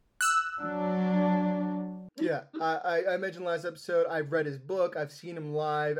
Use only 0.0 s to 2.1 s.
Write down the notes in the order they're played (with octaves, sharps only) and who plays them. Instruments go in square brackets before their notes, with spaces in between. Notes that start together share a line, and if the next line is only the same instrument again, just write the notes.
[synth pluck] E6 F#6
[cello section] F#3 D4